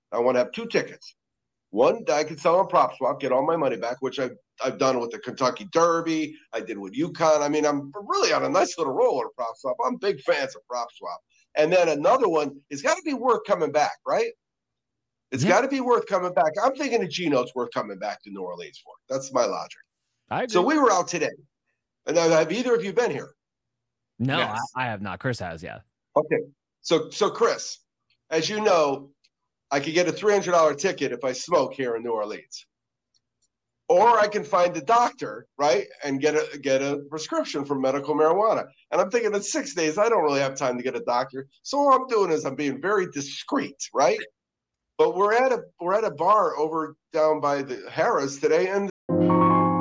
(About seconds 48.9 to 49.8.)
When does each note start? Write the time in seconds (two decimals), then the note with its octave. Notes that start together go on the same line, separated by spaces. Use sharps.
49.09 G#2 F3 C4
49.29 A#5 C#6
49.41 C#6
49.50 G#5 C6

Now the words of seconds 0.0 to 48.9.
I want to have two tickets. One I can sell on PropSwap, get all my money back, which I've I've done with the Kentucky Derby. I did with UConn. I mean, I'm really on a nice little roll at PropSwap. I'm big fans of PropSwap. And then another one is got to be worth coming back, right? It's yeah. got to be worth coming back. I'm thinking a Geno's worth coming back to New Orleans for. That's my logic. So we were out today. And have either of you been here? No, yes. I, I, have not. Chris has, yeah. Okay. So so Chris, as you know, I could get a three hundred dollar ticket if I smoke here in New Orleans. Or I can find a doctor, right, and get a get a prescription for medical marijuana. And I'm thinking in six days, I don't really have time to get a doctor. So all I'm doing is I'm being very discreet, right? But we're at a we're at a bar over down by the Harrah's today, and